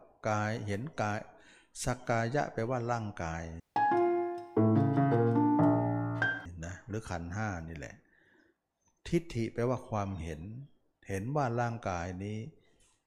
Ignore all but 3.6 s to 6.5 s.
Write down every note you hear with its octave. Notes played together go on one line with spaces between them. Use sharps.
G#5
F4
A2
C#3
C#3
A#2
D4
A#1
G6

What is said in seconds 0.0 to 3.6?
กายเห็นกายสกกายะแปลว่าร่างกาย